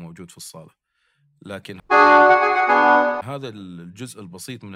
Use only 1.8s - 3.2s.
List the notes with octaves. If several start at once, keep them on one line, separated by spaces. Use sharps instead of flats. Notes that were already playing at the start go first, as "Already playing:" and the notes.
D4 F#4 G#4 G#5
F#4 F#5
G#4 G#5
F#4 F#5
B3 D4 F#4 G#4 G#5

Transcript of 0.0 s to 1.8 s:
موجود في الصالة. لكن